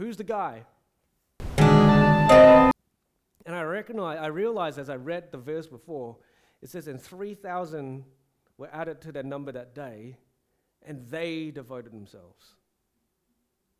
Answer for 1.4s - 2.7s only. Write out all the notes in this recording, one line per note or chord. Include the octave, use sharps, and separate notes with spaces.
B2 D3 D#3 G#3 D4 G#4
A5
C4 B4 D#5 E5 F#5 A#5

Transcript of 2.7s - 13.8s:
And I recognize, I realized as I read the verse before, it says, and 3,000 were added to their number that day, and they devoted themselves.